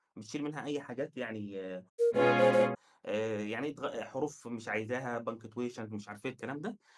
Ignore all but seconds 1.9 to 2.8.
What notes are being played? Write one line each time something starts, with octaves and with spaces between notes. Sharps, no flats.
A#4
B2 G#3 C#4 F4 G#4 B4
C5
C5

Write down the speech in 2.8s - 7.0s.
آآ يعني حروف مش عايزاها punctuation مش عارف إيه الكلام ده،